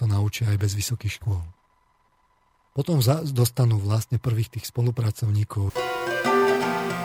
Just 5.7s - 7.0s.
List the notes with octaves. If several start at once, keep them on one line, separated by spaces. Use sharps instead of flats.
F4 F#4 B4
C5 D5
B3 G4 A4
A3 G4 D5 E5
F3 A#3 B3 G4
F3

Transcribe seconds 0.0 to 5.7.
to naučia aj bez vysokých škôl. Potom dostanú vlastne prvých tých spolupracovníkov,